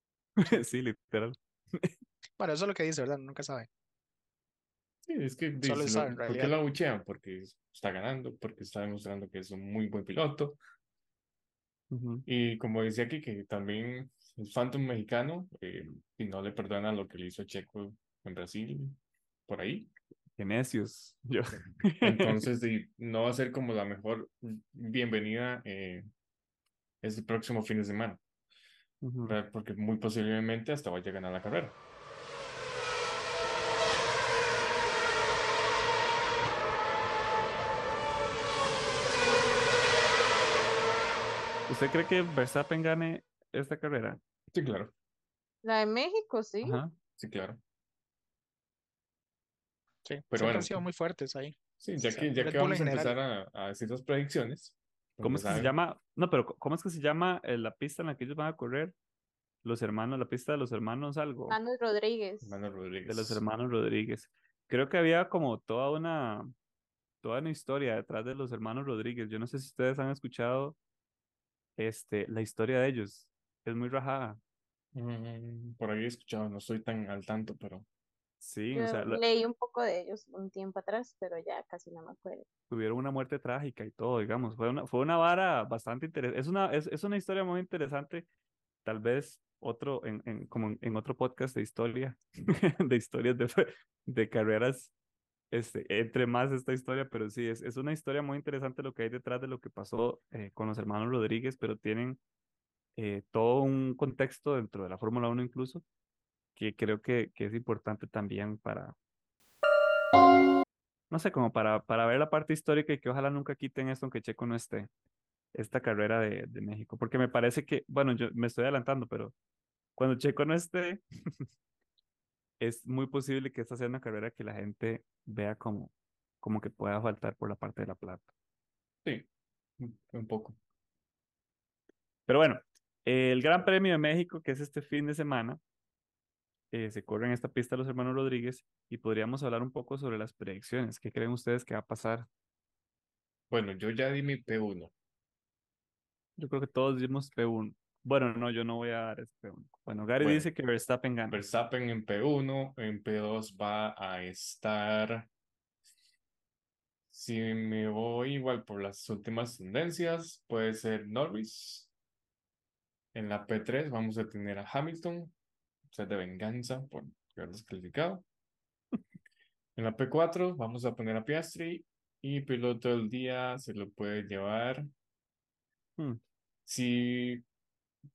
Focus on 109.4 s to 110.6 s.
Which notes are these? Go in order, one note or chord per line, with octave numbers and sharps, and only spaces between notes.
D5 D#5 F6
C#4 F#4 F5 C6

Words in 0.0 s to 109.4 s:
Sí, literal. Bueno, eso es lo que dice, ¿verdad? Nunca sabe. Sí, es que Solo dice, sabe, lo- en ¿por qué lo abuchean? Porque está ganando, porque está demostrando que es un muy buen piloto. Ujú. Y como decía aquí, que también el Phantom mexicano, eh, y no le perdona lo que le hizo a Checo en Brasil, por ahí. Qué necios. Yo. Entonces, sí, no va a ser como la mejor bienvenida eh, este próximo fin de semana, Porque muy posiblemente hasta vaya a ganar la carrera. ¿Usted cree que Verstappen gane esta carrera? Sí, claro, La de México, sí. Ajá. sí, claro. Sí, Pero siempre bueno, han sido muy fuertes ahí. Sí, ya O sea, que, ya que vamos a empezar a, a decir las predicciones. ¿Cómo es que se llama? No, pero ¿cómo es que se llama eh, la pista en la que ellos van a correr? Los hermanos, la pista de los hermanos algo. Manuel Rodríguez. Manuel Rodríguez. de los hermanos Rodríguez. Creo que había como toda una, toda una historia detrás de los hermanos Rodríguez. Yo no sé si ustedes han escuchado este, la historia de ellos. Es muy rajada. Mm, por ahí he escuchado, no estoy tan al tanto, pero Sí, o Yo sea, la- leí un poco de ellos un tiempo atrás, pero ya casi no me acuerdo. tuvieron una muerte trágica y todo, digamos. Fue una, fue una vara bastante interesante. Es una, es, es una historia muy interesante. Tal vez otro, en, en, como en, en otro podcast de historia, de historias de, de carreras, este, entre más esta historia, pero sí, es, es una historia muy interesante lo que hay detrás de lo que pasó eh, con los hermanos Rodríguez, pero tienen eh, todo un contexto dentro de la Fórmula 1 incluso, que creo que, que es importante también para,